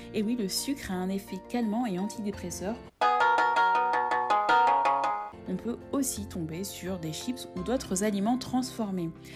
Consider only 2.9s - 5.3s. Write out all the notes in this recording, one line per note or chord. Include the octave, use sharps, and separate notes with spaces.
B3 G#4
B2 A#4
B2 A#4
F#3 A#4
B3
B2
B2
G#3
B3 A#4
C#3
C#3
G#3